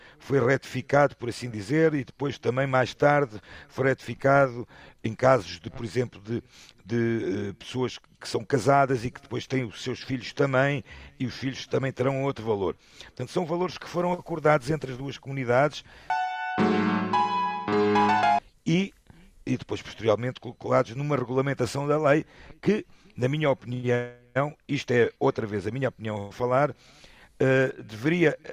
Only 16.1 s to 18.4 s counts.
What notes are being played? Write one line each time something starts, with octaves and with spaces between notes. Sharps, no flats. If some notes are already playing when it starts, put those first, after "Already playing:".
Already playing: F#5 A5
G#2 F#3 A3
G#5 B5
G#2 G#3
G#5 B5
F#5 A5
F5 G#5